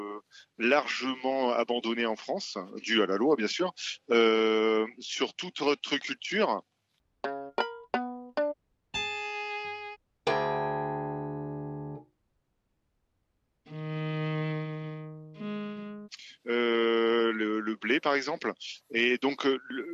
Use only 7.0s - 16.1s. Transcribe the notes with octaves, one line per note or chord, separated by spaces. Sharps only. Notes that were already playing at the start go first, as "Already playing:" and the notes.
C#3
A#4 B5
B3
D4
G#4 A5
D2 D3 G#4 G5
D#3
G#3